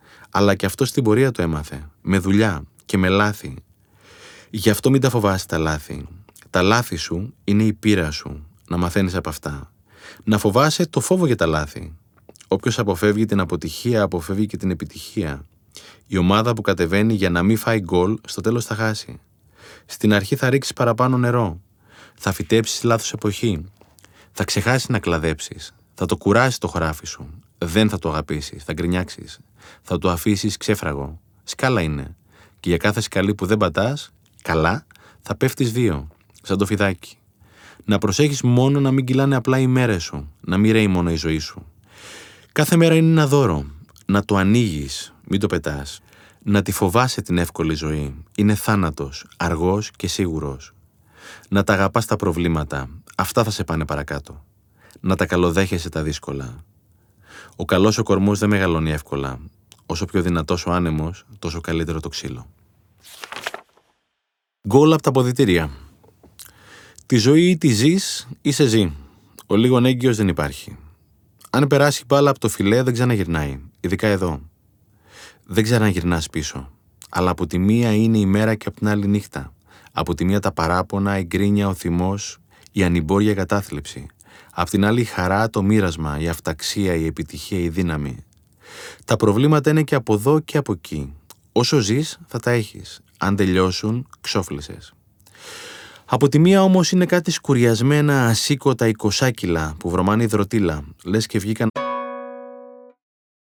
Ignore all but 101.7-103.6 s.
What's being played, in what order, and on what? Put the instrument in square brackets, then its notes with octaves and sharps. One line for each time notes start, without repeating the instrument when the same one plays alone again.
[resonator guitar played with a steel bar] B3 C#5